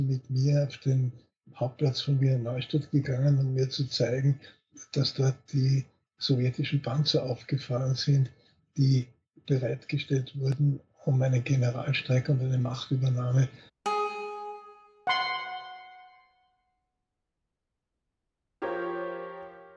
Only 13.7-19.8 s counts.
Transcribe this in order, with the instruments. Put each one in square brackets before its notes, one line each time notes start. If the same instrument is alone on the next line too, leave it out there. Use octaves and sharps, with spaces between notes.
[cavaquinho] G#4
[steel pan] F#5 C6
[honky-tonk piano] F3 G4 A#4 C5 C#5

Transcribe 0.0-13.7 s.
er mit mir auf den Hauptplatz von Wiener Neustadt gegangen, um mir zu zeigen, dass dort die sowjetischen Panzer aufgefahren sind, die bereitgestellt wurden, um einen Generalstreik und eine Machtübernahme